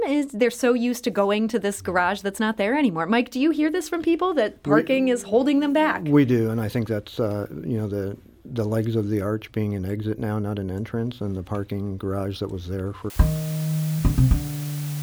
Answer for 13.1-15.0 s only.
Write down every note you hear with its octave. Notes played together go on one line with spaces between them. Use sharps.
D#3
D3
C3
D3